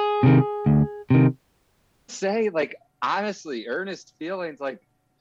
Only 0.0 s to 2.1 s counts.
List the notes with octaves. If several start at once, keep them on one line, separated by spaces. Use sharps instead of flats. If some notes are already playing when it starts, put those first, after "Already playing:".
Already playing: G#4
C3 D#3
D2
C3 D#3